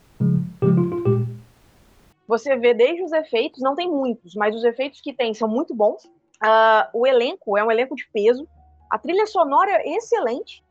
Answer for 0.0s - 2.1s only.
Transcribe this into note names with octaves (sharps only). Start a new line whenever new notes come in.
C#3 F3 G#3
C#3 F3 G#3 G4
F4
F4
A#2 G#3 G4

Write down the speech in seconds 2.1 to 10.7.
Você vê desde os efeitos, não tem muitos, mas os efeitos que tem são muito bons. Uh, o elenco é um elenco de peso. A trilha sonora é excelente.